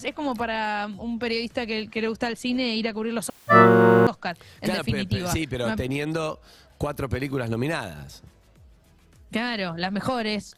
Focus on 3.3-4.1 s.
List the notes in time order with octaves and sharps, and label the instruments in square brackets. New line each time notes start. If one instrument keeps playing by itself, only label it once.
[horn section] A#2 F#3 A#3 D5 E5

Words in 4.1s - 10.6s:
Oscars, en Claro, pe- pe- definitiva. sí, pero teniendo cuatro películas nominadas. Claro, las mejores.